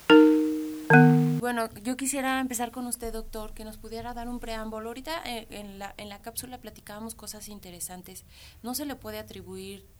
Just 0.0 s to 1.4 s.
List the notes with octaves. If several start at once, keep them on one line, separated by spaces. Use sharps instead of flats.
D#4 A#4
D#3 B3